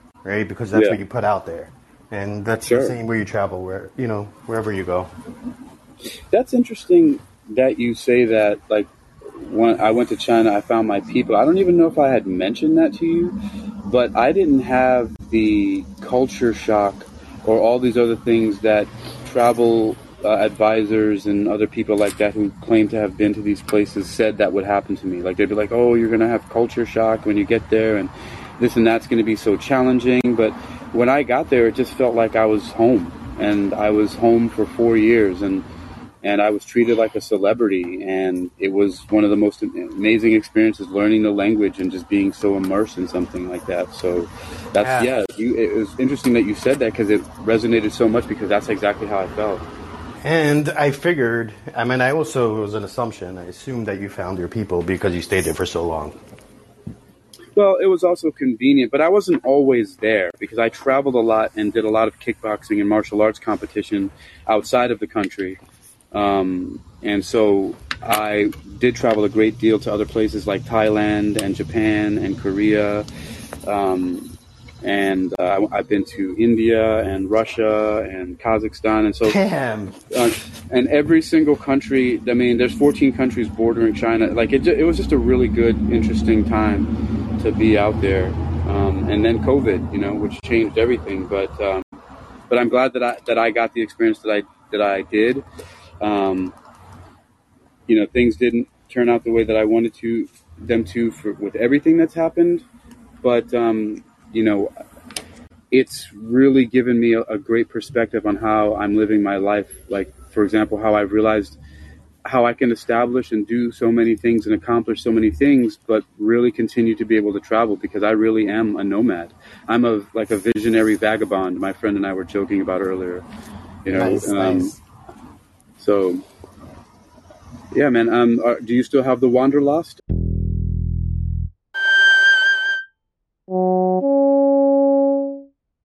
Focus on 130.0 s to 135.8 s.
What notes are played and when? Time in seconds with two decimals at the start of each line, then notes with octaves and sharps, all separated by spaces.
130.09 E1
131.80 G6
133.51 F#3
134.02 C#4